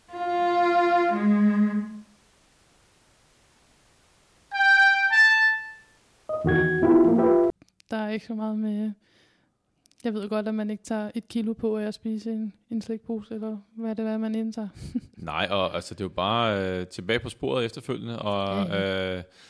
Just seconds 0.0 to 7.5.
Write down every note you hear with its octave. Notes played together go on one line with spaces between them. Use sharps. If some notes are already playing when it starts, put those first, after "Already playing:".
F4
G#3
G5
A5
D#5
E2 D#3 F#4 G#6
B3 E4 F4 G4
F3 A#3
F4 G4 B4 E5